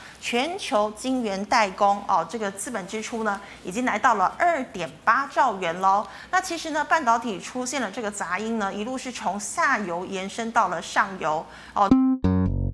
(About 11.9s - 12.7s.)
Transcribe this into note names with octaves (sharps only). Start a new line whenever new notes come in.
C4
F#2
F#1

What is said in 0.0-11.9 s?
全球晶圆代工哦，这个资本支出呢，已经来到了二点八兆元喽。那其实呢，半导体出现了这个杂音呢，一路是从下游延伸到了上游哦。